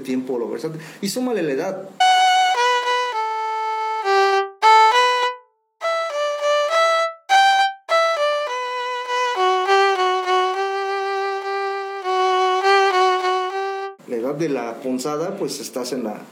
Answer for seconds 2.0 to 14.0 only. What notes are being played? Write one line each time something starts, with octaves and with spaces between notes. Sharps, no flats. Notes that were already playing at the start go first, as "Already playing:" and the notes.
Already playing: F#5
B4
B4
A4
G4
A4
B4
E5
D5
D5
E5
G5
E5
D5
B4
B4
F#4
G4
F#4
F#4
G4
G4
F#4
G4
F#4
F#4
G4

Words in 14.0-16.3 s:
La edad de la ponzada, pues estás en la...